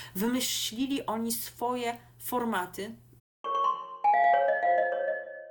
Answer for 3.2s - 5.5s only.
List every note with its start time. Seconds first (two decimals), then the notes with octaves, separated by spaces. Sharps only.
3.44 F#4 A#4 C#5 C#6
3.55 C#6
3.64 C6
4.04 G#5
4.14 F5
4.24 F5
4.34 C#5
4.48 D#5
4.63 F4 C5 F5
4.78 D#5
4.92 C#5
5.08 D#5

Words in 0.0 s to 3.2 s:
wymyślili oni swoje formaty,